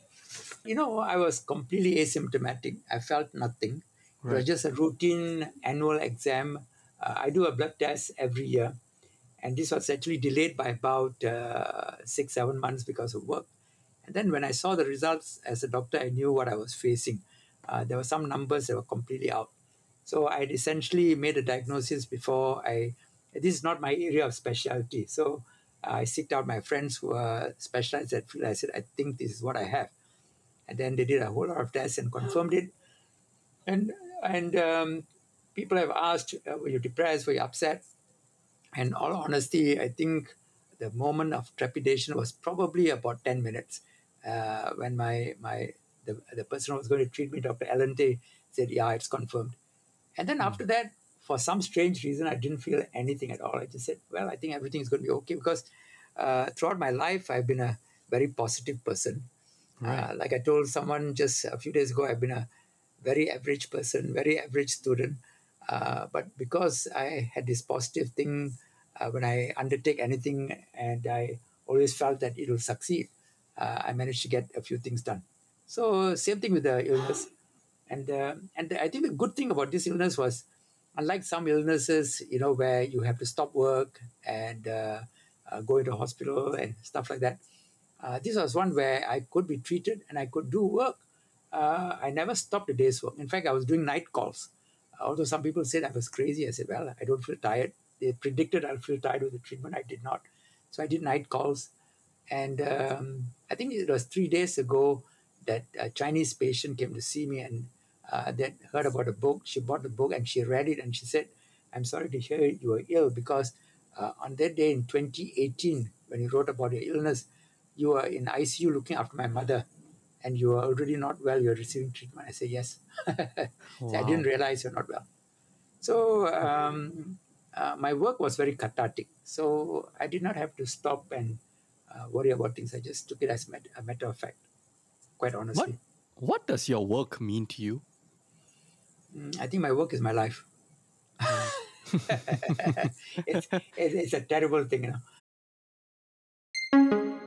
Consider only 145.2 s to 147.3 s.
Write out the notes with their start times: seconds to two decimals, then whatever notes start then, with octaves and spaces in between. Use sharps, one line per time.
146.55 C7
146.73 C#4
146.91 G#3